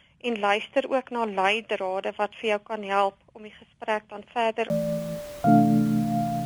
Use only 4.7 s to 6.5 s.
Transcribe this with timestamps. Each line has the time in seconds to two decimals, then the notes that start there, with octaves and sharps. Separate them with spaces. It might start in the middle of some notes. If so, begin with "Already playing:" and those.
Already playing: E3 A3 D5
5.44 C3 E3 A3 D4 F5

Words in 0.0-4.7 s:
en luister ook na leidrade wat vir jou kan help om die gesprek dan verder